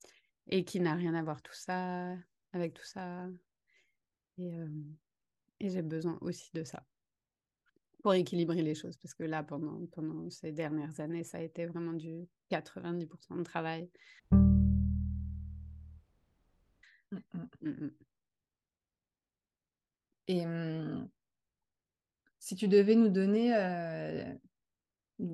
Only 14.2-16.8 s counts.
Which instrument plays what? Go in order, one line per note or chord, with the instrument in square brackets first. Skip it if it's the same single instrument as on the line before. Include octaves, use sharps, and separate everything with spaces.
[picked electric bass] D#1 G3